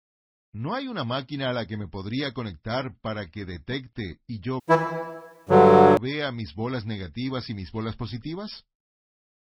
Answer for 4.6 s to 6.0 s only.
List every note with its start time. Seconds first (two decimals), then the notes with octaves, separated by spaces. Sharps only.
4.69 E3 E4
5.49 G2 D3 F#3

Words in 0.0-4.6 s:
¿No hay una máquina a la que me podría conectar para que detecte y yo